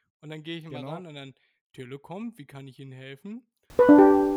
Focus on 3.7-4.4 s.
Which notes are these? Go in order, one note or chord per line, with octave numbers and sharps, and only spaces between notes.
B4
D4
G4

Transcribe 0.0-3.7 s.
Und dann gehe ich mal Genau. ran und dann Telekom, wie kann ich Ihnen helfen?